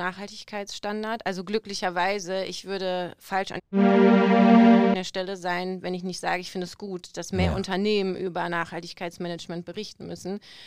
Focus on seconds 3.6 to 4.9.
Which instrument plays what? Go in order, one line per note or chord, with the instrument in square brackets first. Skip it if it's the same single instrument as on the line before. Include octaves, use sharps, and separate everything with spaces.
[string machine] G3 A#3